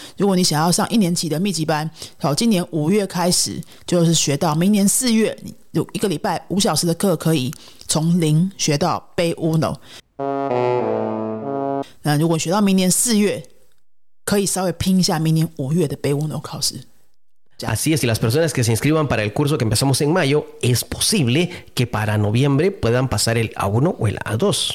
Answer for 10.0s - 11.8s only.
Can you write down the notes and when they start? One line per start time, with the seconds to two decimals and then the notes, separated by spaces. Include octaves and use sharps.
10.19 C#3
10.50 B2
10.81 A2
11.43 C#3